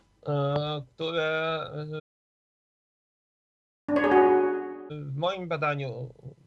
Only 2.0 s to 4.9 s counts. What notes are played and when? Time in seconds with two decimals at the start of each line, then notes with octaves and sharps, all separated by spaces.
3.89 D4
3.96 C#5
4.04 G#4
4.11 F#4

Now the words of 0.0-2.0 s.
E, które e,